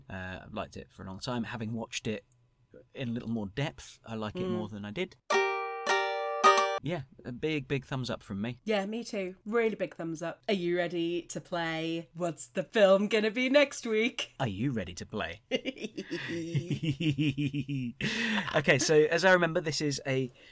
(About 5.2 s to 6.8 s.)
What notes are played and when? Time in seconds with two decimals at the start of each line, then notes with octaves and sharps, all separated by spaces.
5.30 G4 A#4 D5 D6
5.87 G4 A#4 D5
6.44 G4 A#4 D5 D#6
6.57 D6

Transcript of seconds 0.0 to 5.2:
Uh, I've liked it for a long time. Having watched it in a little more depth. I like it more than I did.